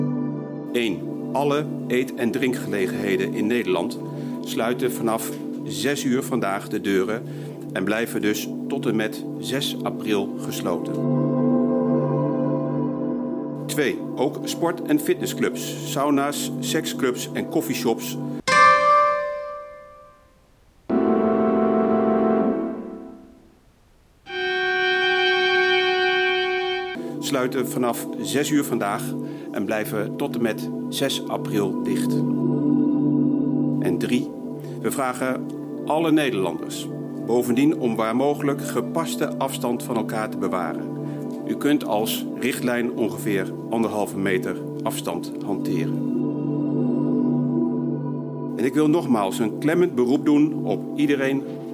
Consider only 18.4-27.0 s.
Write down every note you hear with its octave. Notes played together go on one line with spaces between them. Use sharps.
C5 D5
G3 A3 A#3 C4 E4 F#4
F#4 G5